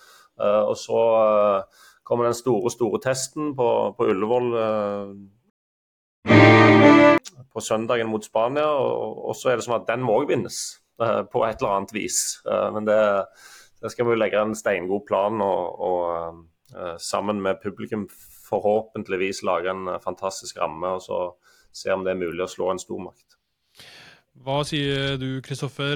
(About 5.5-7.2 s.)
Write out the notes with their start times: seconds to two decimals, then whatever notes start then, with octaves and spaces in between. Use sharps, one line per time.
6.28 A2 D3 D#4 F4 G4
6.81 D4 E4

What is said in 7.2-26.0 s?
på søndagen mot Spania, og, så er det sånn at den må òg vinnes på et eller annet vis. men det, det, skal vi legge en steingod plan og, og sammen med publikum forhåpentligvis lage en eh, fantastisk ramme og så se om det er mulig å slå en stormakt. Hva sier du, Kristoffer?